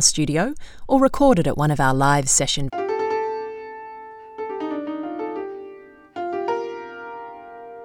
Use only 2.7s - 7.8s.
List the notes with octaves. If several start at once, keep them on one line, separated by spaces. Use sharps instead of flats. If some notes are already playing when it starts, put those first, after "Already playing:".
F4
G4
A4
A4
A4
A4
G4
D#4
D4
D#4
F4
A4
G4
F4
G4
A#4